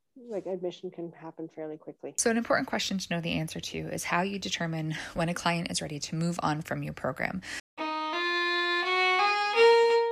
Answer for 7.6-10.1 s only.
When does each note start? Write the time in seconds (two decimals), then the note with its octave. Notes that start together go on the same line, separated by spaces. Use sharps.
7.78 D#4
8.13 F4
8.84 F#4
9.19 G#4
9.55 A#4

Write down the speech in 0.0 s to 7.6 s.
like admission can happen fairly quickly. So, an important question to know the answer to is how you determine when a client is ready to move on from your program.